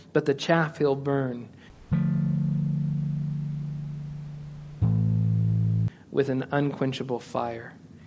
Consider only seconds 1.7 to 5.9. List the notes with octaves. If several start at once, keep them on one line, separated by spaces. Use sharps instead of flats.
D3 F3 A3
A2 E3 A3